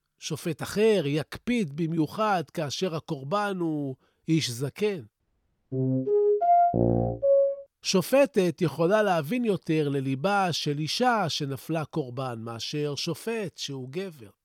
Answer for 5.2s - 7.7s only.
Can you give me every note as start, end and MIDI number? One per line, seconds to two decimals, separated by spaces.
5.72 5.99 48
6.06 6.34 68
6.42 6.66 77
6.73 7.10 34
7.23 7.54 73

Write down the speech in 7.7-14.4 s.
שופטת יכולה להבין יותר לליבה של אישה שנפלה קורבן מאשר שופט שהוא גבר.